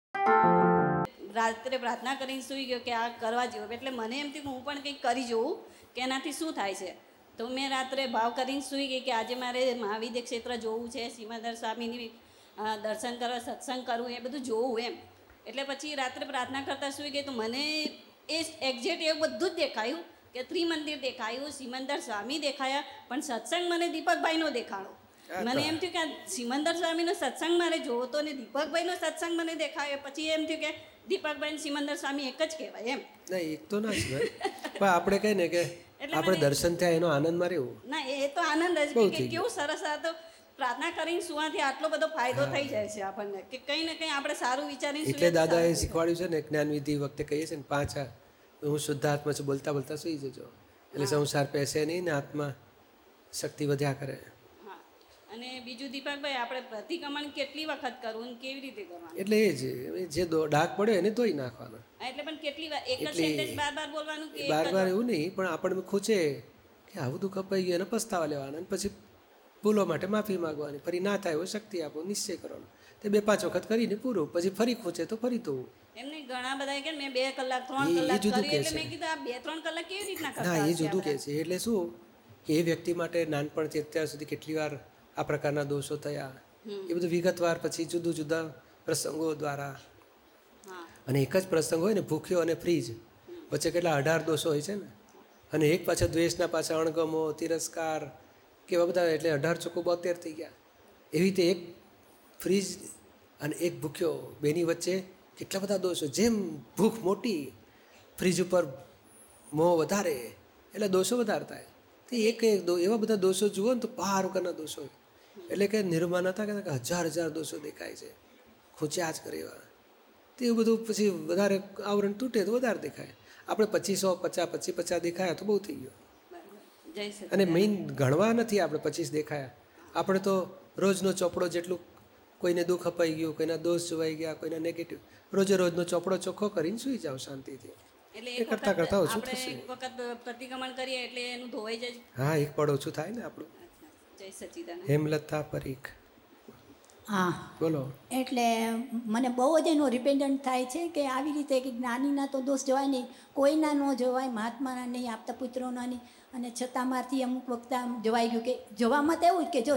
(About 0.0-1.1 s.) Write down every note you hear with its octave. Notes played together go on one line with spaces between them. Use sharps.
G4
A3 F4 A4
F3
F3
D3